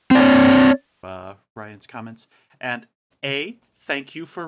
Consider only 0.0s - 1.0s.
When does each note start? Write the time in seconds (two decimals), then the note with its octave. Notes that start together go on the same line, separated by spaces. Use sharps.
0.11 C4
0.15 D5
0.19 C#5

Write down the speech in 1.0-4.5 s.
uh, Ryan's comments. And A, thank you for